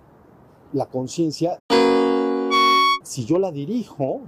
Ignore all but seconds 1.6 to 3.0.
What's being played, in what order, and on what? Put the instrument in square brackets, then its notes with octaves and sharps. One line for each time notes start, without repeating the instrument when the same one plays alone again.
[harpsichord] A#3 B4 [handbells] C#4 F#4
[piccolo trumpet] C#6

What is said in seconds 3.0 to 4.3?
Si yo la dirijo,